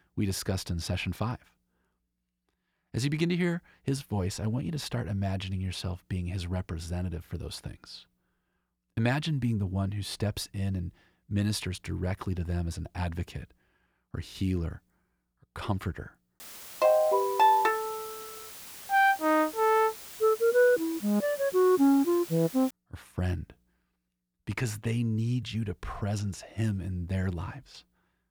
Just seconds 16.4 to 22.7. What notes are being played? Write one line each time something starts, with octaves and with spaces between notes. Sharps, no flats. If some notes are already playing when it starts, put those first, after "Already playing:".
C5 D#5 F#5 G5
G4 B4 B5
A5
A4 E6
G5
D#4
A4
A4
A#4
B4
E4
G#3
D5
C#5
F#4
C#4
F4
E3
C4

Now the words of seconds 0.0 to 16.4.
we discussed in session five. As you begin to hear his voice, I want you to start imagining yourself being his representative for those things. Imagine being the one who steps in and ministers directly to them as an advocate or healer or comforter